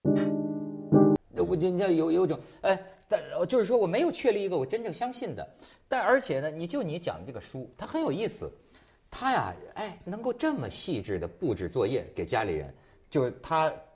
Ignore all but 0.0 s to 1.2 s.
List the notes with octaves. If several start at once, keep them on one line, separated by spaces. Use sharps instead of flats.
D#3 G#3 D4 G4
D#3 G#3 D4 G4